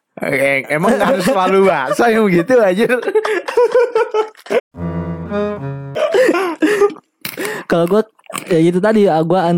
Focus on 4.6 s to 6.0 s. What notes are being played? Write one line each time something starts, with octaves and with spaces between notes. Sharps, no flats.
F2 E3
G#3
C#3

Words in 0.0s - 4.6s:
Eh, emang harus selalu bahasa yang begitu aja